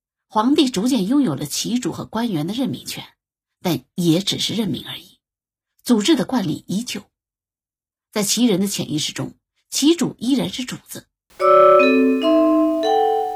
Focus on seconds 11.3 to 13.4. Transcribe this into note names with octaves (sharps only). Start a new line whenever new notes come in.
F#4 C#5 D5 D6 E6
C4 A4
D#4 E5 C6
A4 F#5 G5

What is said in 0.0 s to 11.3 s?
皇帝逐渐拥有了旗主和官员的任命权，但也只是任命而已，组织的惯例依旧。在旗人的潜意识中，旗主依然是主子，